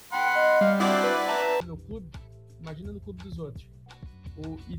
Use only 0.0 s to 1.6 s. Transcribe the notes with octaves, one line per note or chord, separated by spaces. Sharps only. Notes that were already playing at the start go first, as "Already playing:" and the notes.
F#5 G5 B5 C6
D#5
G3 F5
C4 D4 E4 F#4 D5 F#5
B4
E5 A5 A#5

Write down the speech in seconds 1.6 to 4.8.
no meu clube, imagina no clube dos outros. O, e